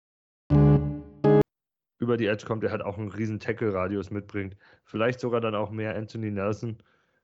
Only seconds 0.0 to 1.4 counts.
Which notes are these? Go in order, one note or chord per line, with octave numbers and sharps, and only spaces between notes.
D2 D3 G#3
D3 G#3 D#4 G#4